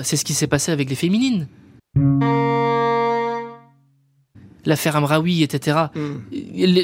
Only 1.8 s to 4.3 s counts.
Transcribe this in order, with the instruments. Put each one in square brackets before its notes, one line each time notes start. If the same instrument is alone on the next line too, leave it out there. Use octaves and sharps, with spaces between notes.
[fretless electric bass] C#3
[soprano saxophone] A#3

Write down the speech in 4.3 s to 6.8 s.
L'affaire Amraoui, etc. Mm.